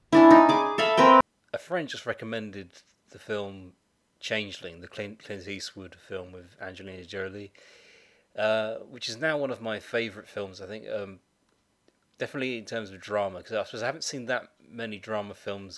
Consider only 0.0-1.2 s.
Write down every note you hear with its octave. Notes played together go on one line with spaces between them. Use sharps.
C#4 D4 E4
D#4
G#4 D6
A4 E5 F5 B5
C4 A#4 B4 G5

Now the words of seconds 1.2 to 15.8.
a friend just recommended the film Changeling, the Clint, Eastwood film with Angelina Jolie, uh, which is now one of my favourite films. I think um, definitely in terms of drama because I suppose I haven't seen that many drama films